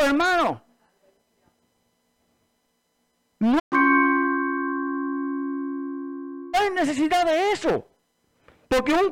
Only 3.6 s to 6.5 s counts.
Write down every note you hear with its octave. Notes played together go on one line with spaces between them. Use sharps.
C#4 F4 C6 C#6 G6 C#7